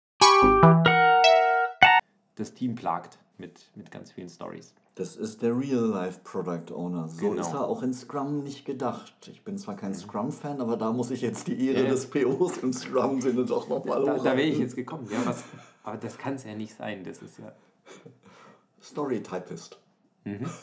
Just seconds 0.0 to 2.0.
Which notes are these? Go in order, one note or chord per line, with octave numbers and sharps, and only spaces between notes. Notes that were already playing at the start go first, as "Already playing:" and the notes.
G4 G#5 B5 C#6
G#1
E3
A#4 F#5
E5
F#5 A5 A#5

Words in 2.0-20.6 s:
das Team plagt mit, mit ganz vielen Stories. Das ist der Real-Life Product Owner. So Genau. ist er auch in Scrum nicht gedacht. Ich bin zwar kein Scrum-Fan, aber da muss ich jetzt die Ehre ja. des POs im Scrum-Sinne doch nochmal Da, da wäre ich jetzt gekommen. Ja, was, aber das kann es ja nicht sein. Das ist ja. Story-Typist. Mhm.